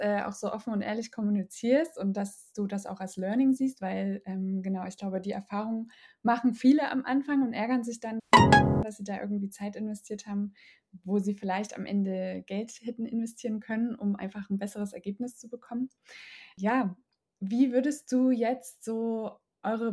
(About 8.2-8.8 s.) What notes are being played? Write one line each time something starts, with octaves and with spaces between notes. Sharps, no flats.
B5
F#1 E2 B2 G#3 C#4 A#5
G#5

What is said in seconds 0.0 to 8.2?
äh, auch so offen und ehrlich kommunizierst und dass du das auch als Learning siehst, weil ähm, genau, ich glaube, die Erfahrung machen viele am Anfang und ärgern sich dann,